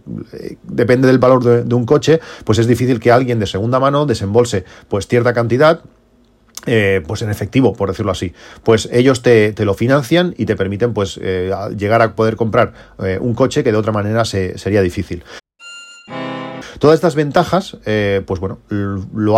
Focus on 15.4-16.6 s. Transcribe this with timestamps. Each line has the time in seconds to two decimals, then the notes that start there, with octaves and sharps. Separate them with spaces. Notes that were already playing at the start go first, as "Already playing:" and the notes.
15.61 F6
16.08 C3 E3 G#3 C4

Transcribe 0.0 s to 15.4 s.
Depende del valor de, de un coche, pues es difícil que alguien de segunda mano desembolse pues cierta cantidad eh, pues en efectivo, por decirlo así, pues ellos te, lo financian y te permiten pues eh, llegar a poder comprar eh, un coche que de otra manera se, sería difícil.